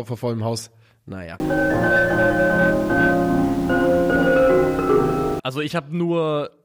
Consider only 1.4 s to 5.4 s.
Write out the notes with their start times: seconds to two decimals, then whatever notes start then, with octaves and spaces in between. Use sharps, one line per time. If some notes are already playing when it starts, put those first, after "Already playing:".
Already playing: D#3 F#3 C4 D#4
1.50 C#5
1.70 A#2 F3 A#3 D#5
1.83 C#5
1.96 D#5
2.10 F3 G#3 D#4 C#5
2.30 C#5
2.50 C3 F3 G#3 D#4 C#5
2.90 A#2 F3 G#3 C#4 C#5
3.30 F2 C#3 F3 G#3
3.69 C#3 F3 C4 F4 C5
4.09 F2 D#3 A#3 C#4 C5
4.22 C5
4.36 A#4
4.49 F#2 D#3 F#3 F#4
4.79 A#4
4.89 C3 D#3 A#3 D#4 F#4 G#4
5.09 A#4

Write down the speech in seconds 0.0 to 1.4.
vor vollem Haus. Naja.